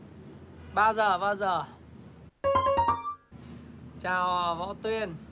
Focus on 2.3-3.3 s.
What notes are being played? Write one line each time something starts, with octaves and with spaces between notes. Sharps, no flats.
C#5
C6
C#5
A#5
D6